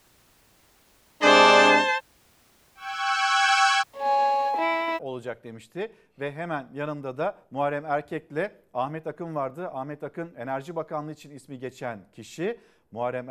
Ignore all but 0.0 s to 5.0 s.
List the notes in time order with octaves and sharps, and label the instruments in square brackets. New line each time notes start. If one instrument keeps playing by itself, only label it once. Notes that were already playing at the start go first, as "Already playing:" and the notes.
[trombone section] C3 G#3 D4 [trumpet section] G#4 D5 [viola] C5 A5
[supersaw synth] G5 C#6 E6 F#6 G#6
[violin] C#5 G#5
E4